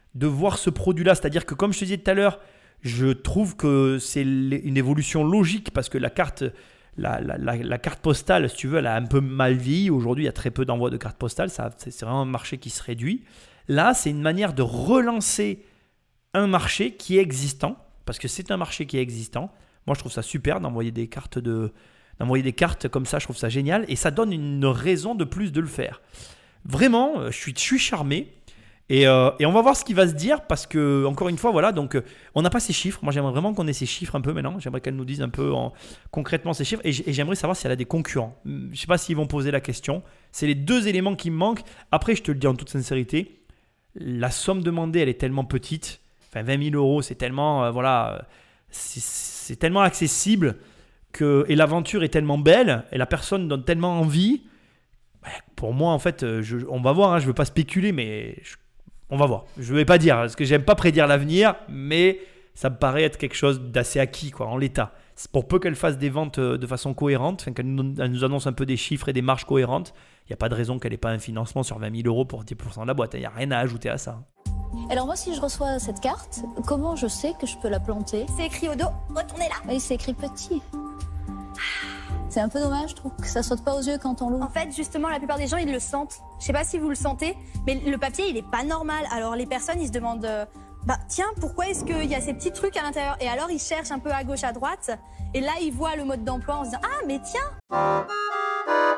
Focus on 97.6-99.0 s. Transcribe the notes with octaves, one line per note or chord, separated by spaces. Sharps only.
D#2 G3 C4 F4 G4
G#4 F6
G4 G#4 F5
D#4 F4 G#4 B4 D5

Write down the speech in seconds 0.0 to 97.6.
de voir ce produit-là. C'est-à-dire que, comme je te disais tout à l'heure, je trouve que c'est une évolution logique parce que la carte, la, carte postale, si tu veux, elle a un peu mal vieilli. Aujourd'hui, il y a très peu d'envois de cartes postales. C'est vraiment un marché qui se réduit. Là, c'est une manière de relancer un marché qui est existant, parce que c'est un marché qui est existant. Moi, je trouve ça super d'envoyer des cartes de d'envoyer des cartes comme ça. Je trouve ça génial et ça donne une raison de plus de le faire. Vraiment, euh, je suis charmé. Et, euh, et on va voir ce qui va se dire parce que, encore une fois, voilà, donc euh, on n'a pas ces chiffres. Moi, j'aimerais vraiment qu'on ait ces chiffres un peu maintenant. J'aimerais qu'elle nous dise un peu en- concrètement ces chiffres. Et j'aimerais savoir si elle a des concurrents. Hum, Je sais pas s'ils vont poser la question. C'est les deux éléments qui me manquent. Après, je te le dis en toute sincérité, la somme demandée, elle est tellement petite. Enfin, 20 000 euros, c'est tellement, euh, voilà, c'est- tellement accessible que, et l'aventure est tellement belle et la personne donne tellement envie. Ouais, Pour moi, en fait, on va voir. hein, je veux pas spéculer, mais je- on va voir. Je vais pas dire parce que j'aime pas prédire l'avenir, mais ça me paraît être quelque chose d'assez acquis, quoi, en l'état. C'est Pour peu qu'elle fasse des ventes euh, de façon cohérente, enfin, qu'elle nous, annonce un peu des chiffres et des marges cohérentes, il n'y a pas de raison qu'elle n'ait pas un financement sur 20 000 euros pour 10% de la boîte. Il n'y a rien à ajouter à ça. Alors moi, si je reçois cette carte, comment je sais que je peux la planter? C'est écrit au dos, retournez là. Oui, c'est écrit petit. C'est un peu dommage, je trouve, que ça saute pas aux yeux quand on En l'ouvre. fait, justement, la plupart des gens, ils le sentent. Je sais pas si vous le sentez, mais le papier, il est pas normal. Alors les personnes, ils se demandent, euh, bah tiens, pourquoi est-ce qu'il y a ces petits trucs à l'intérieur? Et alors ils cherchent un peu à gauche, à droite, et là ils voient le mode d'emploi en se disant, ah mais tiens,